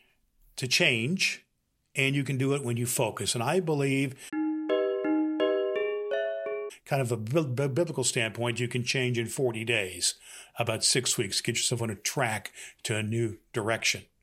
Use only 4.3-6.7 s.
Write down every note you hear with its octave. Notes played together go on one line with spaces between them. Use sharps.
D#4
G4 B4 D#5
D#4
G4 B4 D#5
G#4
C#5 E5
G#4